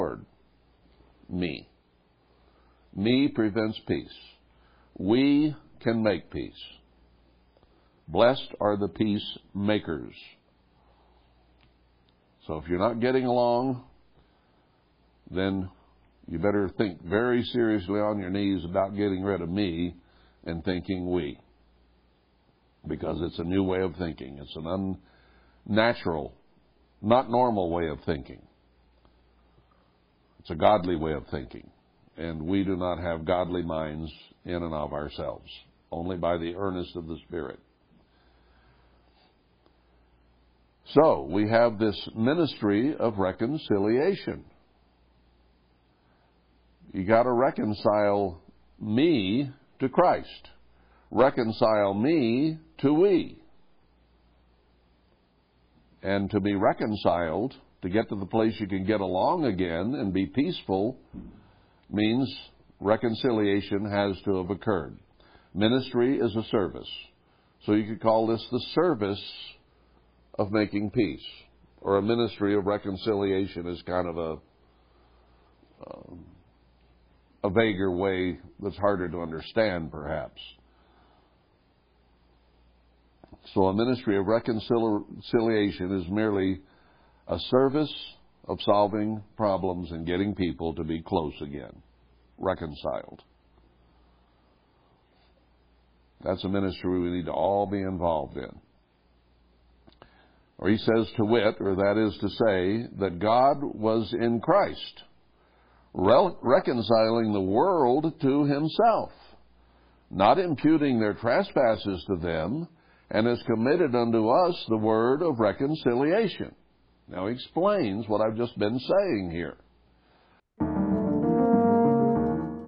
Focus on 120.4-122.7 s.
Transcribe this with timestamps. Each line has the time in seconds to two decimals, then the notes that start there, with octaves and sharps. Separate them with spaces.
120.60 D#2 A3
120.76 G3
120.91 F1 A3
121.07 D3
121.22 E3 A#3
121.38 C4
121.53 G#2
121.69 G#3
121.84 C#3
121.99 G#3
122.15 D#2
122.30 E3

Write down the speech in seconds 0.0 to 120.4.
word. Me. Me prevents peace. We can make peace. Blessed are the peacemakers. So if you're not getting along, then you better think very seriously on your knees about getting rid of me and thinking we. Because it's a new way of thinking. It's an unnatural, not normal way of thinking. It's a godly way of thinking and we do not have godly minds in and of ourselves, only by the earnest of the Spirit. So, we have this ministry of reconciliation. You gotta reconcile me to Christ. Reconcile me to we. And to be reconciled, to get to the place you can get along again and be peaceful, means reconciliation has to have occurred. Ministry is a service. So you could call this the service of making peace. Or a ministry of reconciliation is kind of a, um, a vaguer way that's harder to understand, perhaps. So a ministry of reconciliation is merely a service of solving problems and getting people to be close again, reconciled. That's a ministry we need to all be involved in. Or he says to wit, or that is to say, that God was in Christ, reconciling the world to himself, not imputing their trespasses to them, and has committed unto us the word of reconciliation. Now he explains what I've just been saying here.